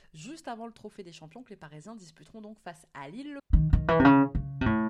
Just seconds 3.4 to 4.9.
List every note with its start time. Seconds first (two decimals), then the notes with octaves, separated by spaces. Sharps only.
3.53 D#3
3.73 D#3
3.88 E3
3.99 C3
4.05 C#3
4.35 C#3
4.61 C3
4.66 A2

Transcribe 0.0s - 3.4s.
juste avant le trophée des champions que les Parisiens disputeront donc face à Lille le